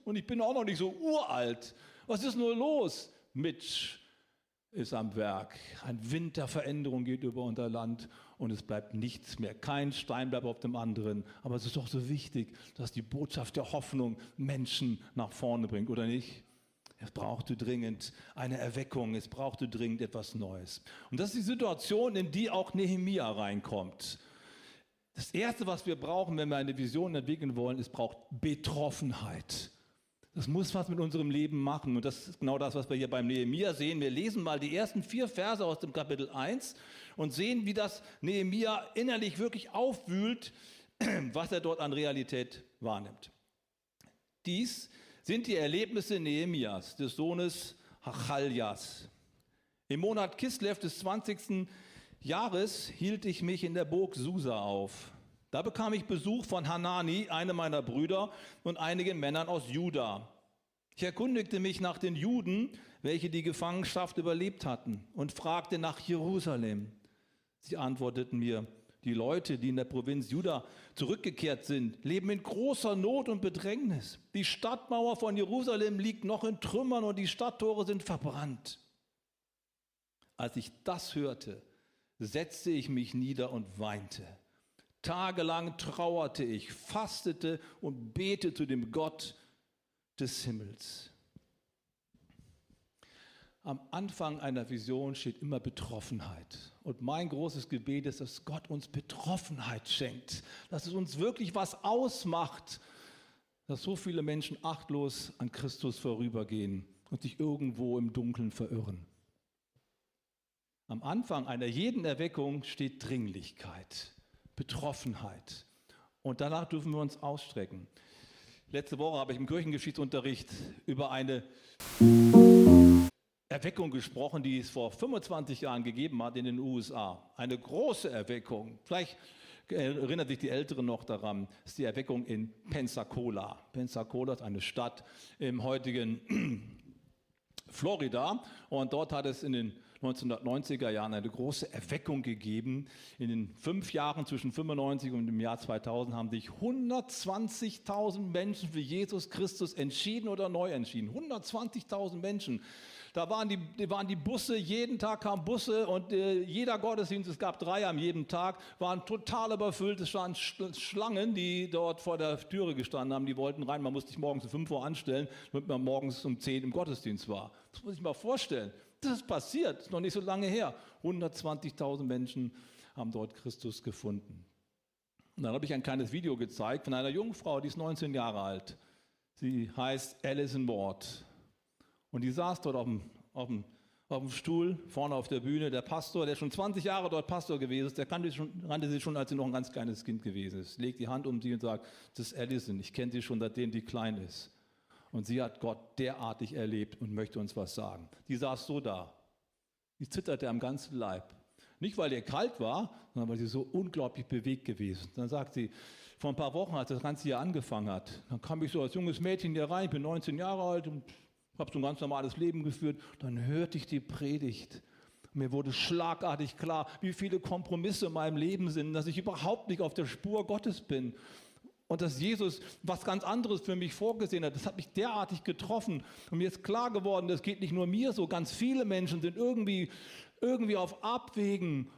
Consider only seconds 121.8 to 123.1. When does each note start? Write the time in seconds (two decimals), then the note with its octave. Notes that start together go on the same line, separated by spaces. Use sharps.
122.00 A#2
122.33 F#3 A#3
122.66 F2